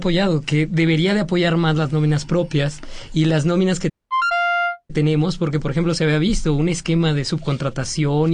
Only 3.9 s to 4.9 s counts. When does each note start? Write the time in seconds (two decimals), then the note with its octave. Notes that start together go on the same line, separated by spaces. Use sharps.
4.12 C6
4.22 F6
4.31 F5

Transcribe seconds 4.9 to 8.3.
tenemos, porque, por ejemplo, se había visto un esquema de subcontratación